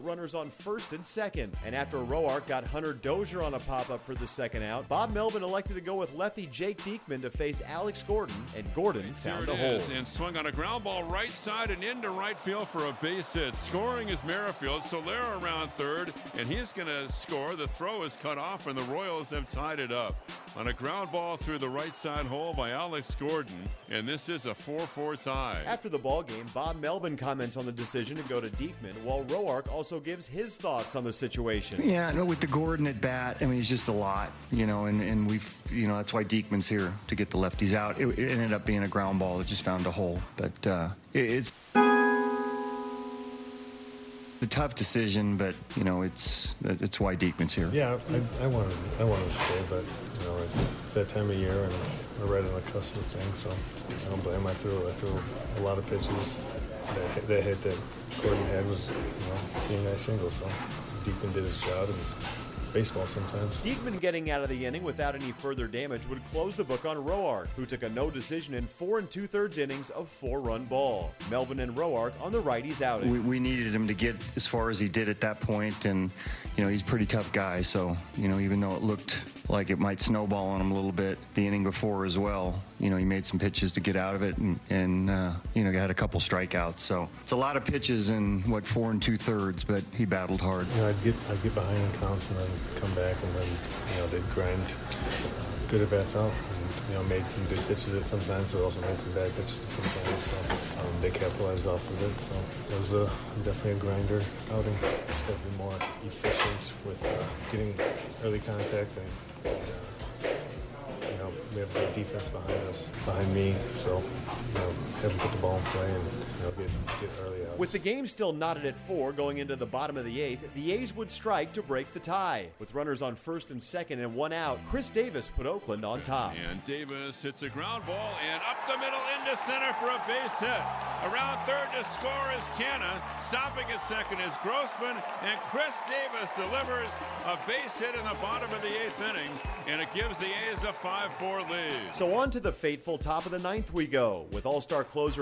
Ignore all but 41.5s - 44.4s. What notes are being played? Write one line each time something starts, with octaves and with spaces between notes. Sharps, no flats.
B3 C4 G#4 G#5